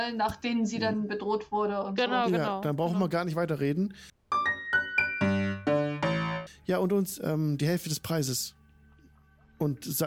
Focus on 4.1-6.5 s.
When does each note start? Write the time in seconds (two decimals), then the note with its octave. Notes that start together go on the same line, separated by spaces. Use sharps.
4.32 D6
4.46 A#6
4.73 F#6
4.98 D7
5.21 G2
5.67 D3
6.03 A1